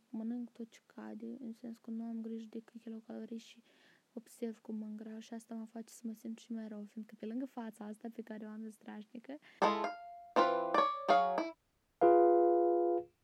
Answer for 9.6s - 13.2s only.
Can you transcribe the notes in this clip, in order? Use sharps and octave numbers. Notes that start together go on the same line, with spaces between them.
G#3 E4 F4 G#4 A4
F5
E3 C4 F4 B4
C#5 D5
F#3 G#4 C#5 F5
E4
F4 G#4 B4 F5